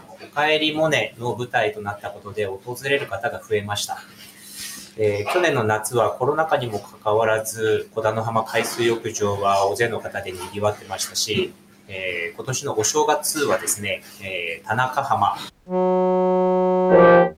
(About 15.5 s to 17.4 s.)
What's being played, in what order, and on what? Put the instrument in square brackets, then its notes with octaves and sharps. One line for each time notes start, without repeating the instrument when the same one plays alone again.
[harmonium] F#3
[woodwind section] D#2 G4 [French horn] F3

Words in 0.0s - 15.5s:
「おかえりモネ」の舞台となったことで訪れる方が増えました。えー、去年の夏はコロナ禍にもかかわらず、小田の浜海水浴場は大勢の方で賑わってましたし、えー、今年のお正月はですね、えー、田中浜